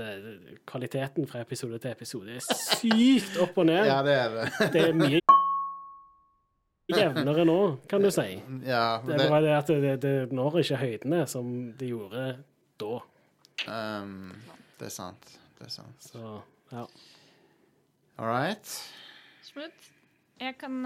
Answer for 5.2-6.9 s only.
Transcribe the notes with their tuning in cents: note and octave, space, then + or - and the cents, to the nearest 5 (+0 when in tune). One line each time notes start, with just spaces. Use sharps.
C#6 -15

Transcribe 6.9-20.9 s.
jevnere nå, kan du si. ja, Det er bare det at det, det når ikke høydene som det gjorde da. um, det er sant. Det er sant. Så ja. All right. Smooth. Jeg kan